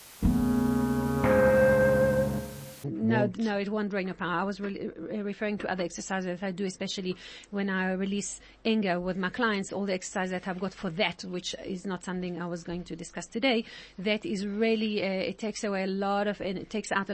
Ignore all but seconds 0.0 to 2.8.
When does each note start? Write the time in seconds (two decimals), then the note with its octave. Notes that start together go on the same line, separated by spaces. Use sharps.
0.23 D#2 C#3 A3 B3
1.23 C#2 G2 A#2 C5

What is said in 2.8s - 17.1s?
No, won't. no, it won't drain your power. I was really uh, referring to other exercises that I do, especially when I release anger with my clients. All the exercises that I've got for that, which is not something I was going to discuss today. That is really uh, it takes away a lot of and it takes out a